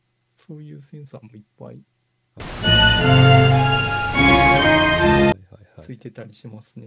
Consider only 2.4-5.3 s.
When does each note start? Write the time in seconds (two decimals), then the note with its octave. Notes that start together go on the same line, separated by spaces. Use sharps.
2.62 A#1 A2 F3 D#5 A5 F#6
2.99 G#1 C3 A4 F5 F6
3.55 G#5 F6
4.17 C2 C#3 C#4 F4 G#5 C#6
4.59 E2 D#4 D#5 C6 G6
5.00 C#2 G#3 F4 D#5 A5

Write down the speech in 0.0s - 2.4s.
そういうセンサーもいっぱいう。